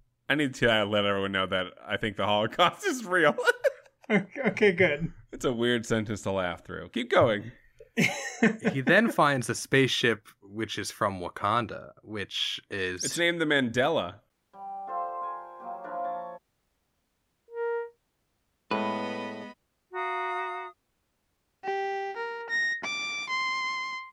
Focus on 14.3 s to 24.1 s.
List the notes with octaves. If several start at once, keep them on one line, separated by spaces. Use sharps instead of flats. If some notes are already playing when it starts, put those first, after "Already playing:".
G3
F4 A4 C5 C6
A#4 G#5
F#3 A#3 G4
F3 D4 E4 A#4
C#5 A5
A#4
A2 G#3 B3 B4 D#5 B5
F#4 F5 A#5 D#6
G4
A#4
A#6
D6
C6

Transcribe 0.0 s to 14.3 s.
I need to uh, let everyone know that I think the Holocaust is real. okay, good. it's a weird sentence to laugh through. Keep going. he then finds a spaceship which is from Wakanda, which is It's named the Mandela.